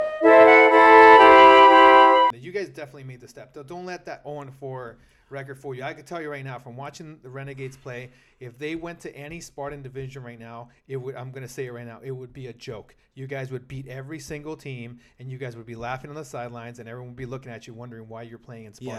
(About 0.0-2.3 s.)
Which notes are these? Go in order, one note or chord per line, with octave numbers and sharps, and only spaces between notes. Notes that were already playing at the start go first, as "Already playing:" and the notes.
Already playing: D#5
E4 A4 C5 E5
F#5
E4 A4 C5 B5
E4 G4 C5
E4 G4 C5